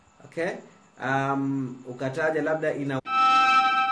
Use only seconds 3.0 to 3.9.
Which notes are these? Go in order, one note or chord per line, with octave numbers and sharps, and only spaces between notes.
G5 E6